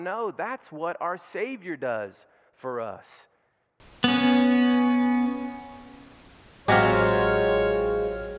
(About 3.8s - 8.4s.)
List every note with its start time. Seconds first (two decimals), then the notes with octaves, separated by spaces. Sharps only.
4.04 B3 C#4
6.68 A1 F#3 G#3 C4 F4 G4 C#5 F6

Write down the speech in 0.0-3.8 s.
No, that's what our Savior does for us.